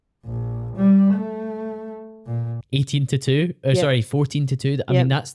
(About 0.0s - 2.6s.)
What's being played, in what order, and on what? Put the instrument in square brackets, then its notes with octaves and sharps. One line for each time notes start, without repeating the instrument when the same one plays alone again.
[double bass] A#1
G3
A3
A#2